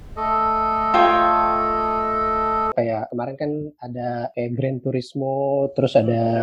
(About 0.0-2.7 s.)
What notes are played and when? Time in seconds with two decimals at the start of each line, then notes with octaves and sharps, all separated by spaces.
0.16 A3 A4 D#5
0.94 F4 C#5 G5